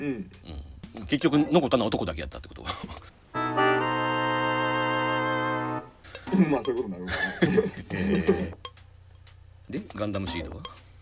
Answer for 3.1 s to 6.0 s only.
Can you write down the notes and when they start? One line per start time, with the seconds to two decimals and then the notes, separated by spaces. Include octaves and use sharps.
3.35 B2 D#4 E4 A4
3.57 D4 G4 D5 D#5
3.80 C5 A#5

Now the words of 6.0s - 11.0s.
まあ、そういうことになる。でガンダムシードは？